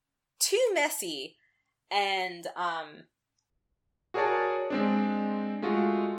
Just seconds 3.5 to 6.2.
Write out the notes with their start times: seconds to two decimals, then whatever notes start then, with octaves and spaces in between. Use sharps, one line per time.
4.14 F#4 G#4 A#4 C#5 D5 A5
4.70 G#3 C4 D4
5.62 G#3 A3 F4 F#4